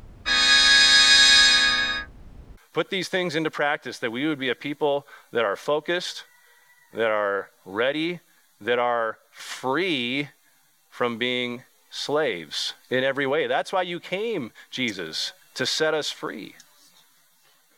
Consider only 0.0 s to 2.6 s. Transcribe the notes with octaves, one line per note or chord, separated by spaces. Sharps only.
A3 B3 D#4 C#5 G#5 D#6